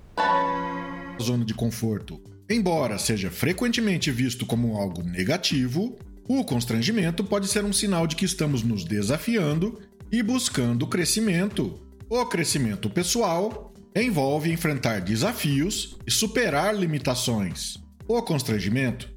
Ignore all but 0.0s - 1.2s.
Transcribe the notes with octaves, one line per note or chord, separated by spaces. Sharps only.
F3 C#4 B4 C#5 A5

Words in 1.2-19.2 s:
zona de conforto. Embora seja frequentemente visto como algo negativo, o constrangimento pode ser um sinal de que estamos nos desafiando e buscando crescimento. O crescimento pessoal envolve enfrentar desafios e superar limitações. O constrangimento